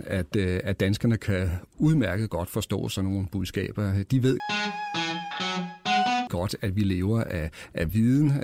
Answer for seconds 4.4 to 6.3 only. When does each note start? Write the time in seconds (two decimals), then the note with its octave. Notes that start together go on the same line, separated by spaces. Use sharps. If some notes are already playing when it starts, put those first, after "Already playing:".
Already playing: G#5
4.50 G#3
4.95 E3
5.41 F#3
5.86 G#3 F#5
6.07 B3